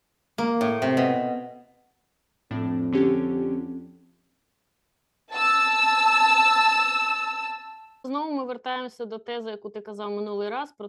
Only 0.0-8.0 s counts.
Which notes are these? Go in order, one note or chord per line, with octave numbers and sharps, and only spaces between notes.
A#3
A2
C3
B2
F2 A2 D4
D3 C#4 G4
A5 E6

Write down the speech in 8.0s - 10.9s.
знову ми вертаємося до тези, яку ти казав минулий раз, про